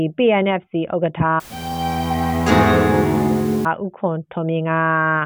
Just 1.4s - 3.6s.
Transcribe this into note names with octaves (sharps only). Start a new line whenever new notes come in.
E2 G5
G#2 E3 A3 F#4 G#4
D2